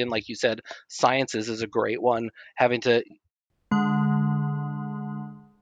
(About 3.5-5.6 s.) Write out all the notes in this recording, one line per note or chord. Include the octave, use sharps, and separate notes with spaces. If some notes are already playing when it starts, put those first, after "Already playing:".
D3 G#3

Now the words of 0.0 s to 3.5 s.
in like you said, sciences is a great one. Having to